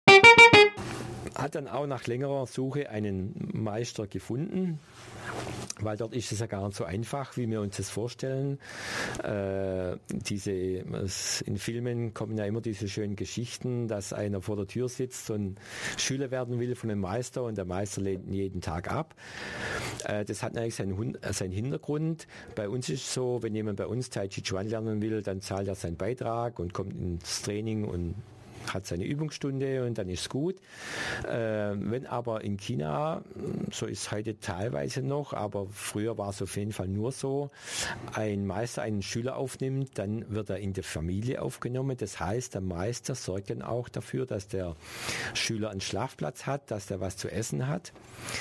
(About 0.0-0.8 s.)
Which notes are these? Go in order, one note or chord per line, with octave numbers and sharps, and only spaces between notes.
G4
A#4
A#4
G#4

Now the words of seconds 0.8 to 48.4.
hat dann auch nach längerer Suche einen Meister gefunden, weil dort ist es ja gar nicht so einfach, wie wir uns das vorstellen. Äh, diese, in Filmen kommen ja immer diese schönen Geschichten, dass einer vor der Tür sitzt und Schüler werden will von einem Meister und der Meister lehnt ihn jeden Tag ab. Äh, das hat natürlich seinen, seinen Hintergrund. Bei uns ist es so, wenn jemand bei uns Tai Chi Chuan lernen will, dann zahlt er seinen Beitrag und kommt ins Training und hat seine Übungsstunde und dann ist gut. Äh, wenn aber in China, so ist heute teilweise noch, aber früher war es auf jeden Fall nur so, ein Meister einen Schüler aufnimmt, dann wird er in der Familie aufgenommen. Das heißt, der Meister sorgt dann auch dafür, dass der Schüler einen Schlafplatz hat, dass der was zu essen hat.